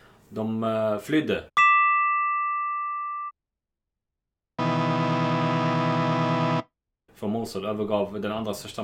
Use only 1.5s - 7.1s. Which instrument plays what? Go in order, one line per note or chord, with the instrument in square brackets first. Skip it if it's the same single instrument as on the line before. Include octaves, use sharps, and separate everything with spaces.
[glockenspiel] D6 B6 E7
[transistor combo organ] B2 D#3 E3 B3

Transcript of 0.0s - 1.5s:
de flydde